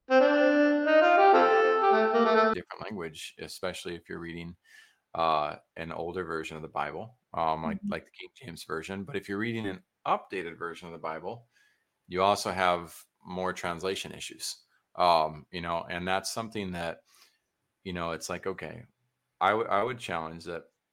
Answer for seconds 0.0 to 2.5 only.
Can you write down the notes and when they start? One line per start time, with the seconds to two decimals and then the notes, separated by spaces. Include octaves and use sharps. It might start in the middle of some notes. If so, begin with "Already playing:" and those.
0.11 C4
0.20 D4
0.85 D#4
1.01 F4
1.18 G4
1.33 C4 F4 A4
1.82 G4
1.92 A3
2.13 A#3
2.25 A3
2.35 A3